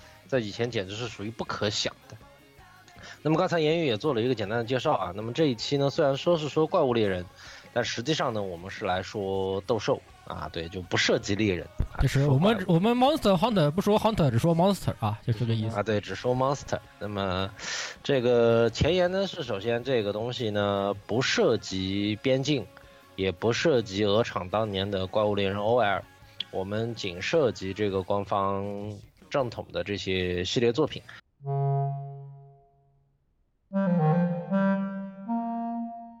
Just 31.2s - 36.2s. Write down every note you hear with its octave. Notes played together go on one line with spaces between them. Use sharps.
C#3
G3
F3
D#3
F3
G3
A#3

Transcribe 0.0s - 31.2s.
在以前简直是属于不可想的。那么刚才言语也做了一个简单的介绍啊。那么这一期呢，虽然说是说怪物猎人，但实际上呢，我们是来说斗兽啊，对，就不涉及猎人。就是我们我们 monster hunter 不说 hunter，只说 monster 啊，就是这个意思啊。对，只说 monster。那么这个前言呢是，首先这个东西呢不涉及边境，也不涉及鹅厂当年的怪物猎人 OL，我们仅涉及这个官方正统的这些系列作品。